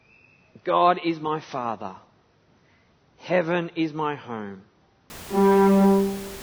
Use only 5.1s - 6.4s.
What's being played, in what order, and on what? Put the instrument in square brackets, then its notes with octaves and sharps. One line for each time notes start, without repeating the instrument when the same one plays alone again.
[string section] G3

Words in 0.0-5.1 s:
God is my Father. Heaven is my home.